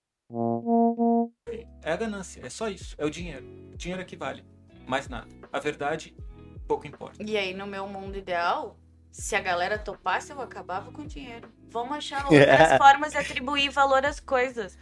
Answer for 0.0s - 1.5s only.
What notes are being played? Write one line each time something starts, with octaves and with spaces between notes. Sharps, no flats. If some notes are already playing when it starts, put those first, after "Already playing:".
A#2
A#3
A#3